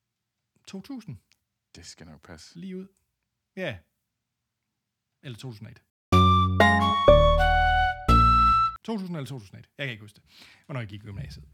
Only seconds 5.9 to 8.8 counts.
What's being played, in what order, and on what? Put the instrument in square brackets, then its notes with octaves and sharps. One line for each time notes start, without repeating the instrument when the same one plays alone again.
[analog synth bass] F#2 [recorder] D6
[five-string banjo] G#3 F5 [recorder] A#6
[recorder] C#6
[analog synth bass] D#1 [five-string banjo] D5
[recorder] F#5
[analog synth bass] A#1 [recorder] E6